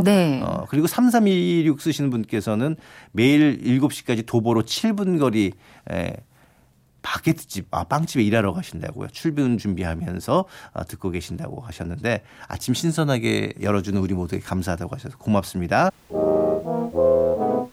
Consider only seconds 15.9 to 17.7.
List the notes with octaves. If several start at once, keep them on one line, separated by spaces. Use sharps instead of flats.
D#2 G#2 F#3 G#3 G4 D#5
E3 A#3
E2 C5
G#2 C3 A3 B3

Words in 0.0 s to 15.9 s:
네. 어, 그리고 3326 쓰시는 분께서는 매일 7시까지 도보로 7분 거리 에, 바게트집, 아, 빵집에 일하러 가신다고요. 출근 준비하면서 아, 듣고 계신다고 하셨는데 아침 신선하게 열어주는 우리 모두에게 감사하다고 하셔서 고맙습니다.